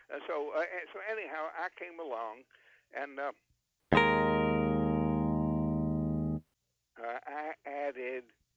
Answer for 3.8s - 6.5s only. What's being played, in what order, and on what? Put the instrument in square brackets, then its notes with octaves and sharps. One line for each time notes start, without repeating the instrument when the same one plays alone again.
[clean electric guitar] D#2 G#3 A#4